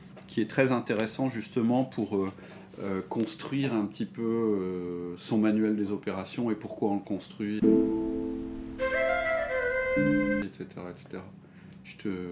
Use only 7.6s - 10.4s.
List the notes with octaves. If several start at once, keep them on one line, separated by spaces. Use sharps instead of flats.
A3 C4 E4 A4
C5
E5
F5
E5
D5
C5
B4
C5
D3 G#3 D4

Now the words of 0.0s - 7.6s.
qui est très intéressant justement pour euh, euh, construire un petit peu euh, son manuel des opérations et pourquoi on le construit,